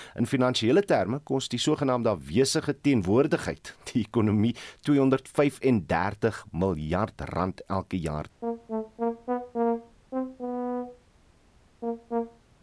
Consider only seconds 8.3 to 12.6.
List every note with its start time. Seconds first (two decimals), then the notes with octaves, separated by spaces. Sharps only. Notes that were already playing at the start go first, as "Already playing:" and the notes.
8.42 A#3
8.70 A3
9.00 A#3
9.28 B3
9.55 A#3
10.13 C4
10.40 B3
11.82 A#3
12.11 A#3